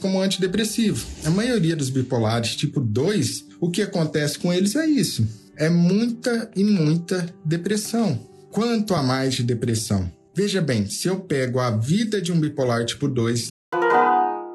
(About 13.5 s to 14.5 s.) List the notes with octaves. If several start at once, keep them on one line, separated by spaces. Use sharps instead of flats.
F3 B4
A#4
G#3 B3 D#4 B4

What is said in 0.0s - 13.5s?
como antidepressivo. A maioria dos bipolares tipo 2, o que acontece com eles é isso. É muita e muita depressão. Quanto a mais de depressão? Veja bem, se eu pego a vida de um bipolar tipo 2